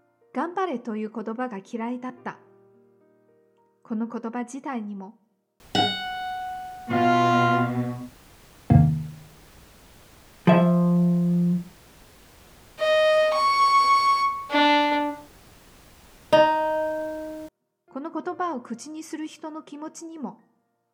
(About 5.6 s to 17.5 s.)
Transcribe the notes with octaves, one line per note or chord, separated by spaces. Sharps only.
F#5
B2 F4
E2 G2 C3 D#3 A#3
F3 E5
D#5
C#6
D4
D#4